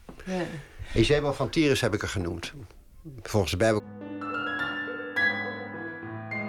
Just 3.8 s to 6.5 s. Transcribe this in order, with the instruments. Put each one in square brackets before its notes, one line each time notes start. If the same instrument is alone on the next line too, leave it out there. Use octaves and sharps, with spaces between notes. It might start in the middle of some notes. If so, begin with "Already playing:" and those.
Already playing: [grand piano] G#2 B3
D4
[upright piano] E6
[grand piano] B3 [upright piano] F6
[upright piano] G#6
[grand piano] D4 [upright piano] F6 A6
[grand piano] B3
[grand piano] G#2 [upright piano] G#6 B6
[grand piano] B3
E3
A2
[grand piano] G#3 [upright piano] C7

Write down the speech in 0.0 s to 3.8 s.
Ja. Izebel van Tyrus heb ik er genoemd. Volgens de Bijbel